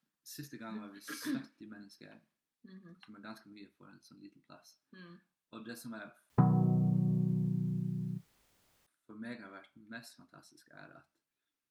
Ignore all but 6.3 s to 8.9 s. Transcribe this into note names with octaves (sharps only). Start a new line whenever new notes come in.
B2 D#3 F#3